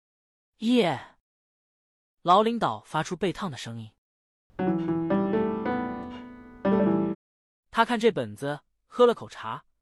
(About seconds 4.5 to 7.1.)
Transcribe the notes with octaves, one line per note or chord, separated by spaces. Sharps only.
F#3
E3
E3
G3
A3
B3
G3
A3
G3
E3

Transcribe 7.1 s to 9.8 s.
他看这本子，喝了口茶，